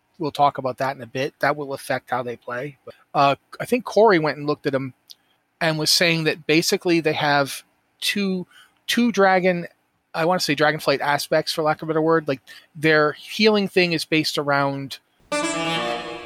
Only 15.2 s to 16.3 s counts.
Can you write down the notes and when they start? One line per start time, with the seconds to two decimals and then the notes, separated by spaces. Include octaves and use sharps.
15.32 D4
15.43 E4
15.54 E3
15.65 E3
15.76 A#2